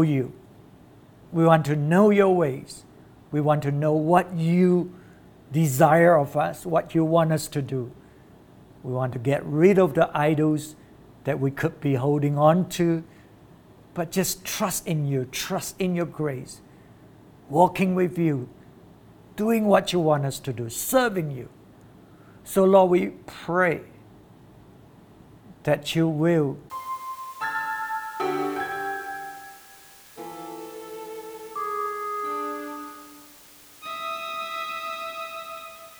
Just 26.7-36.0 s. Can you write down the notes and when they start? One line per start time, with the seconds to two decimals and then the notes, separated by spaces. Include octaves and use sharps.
26.71 C6
27.41 A5 E6 F6 G#6 A6
28.20 D3 F#4 G4 E6
28.56 G5 G#6
30.17 E3 F3 E4 A4
31.56 G#4 D6
32.24 D4 G5
33.83 E5 D#6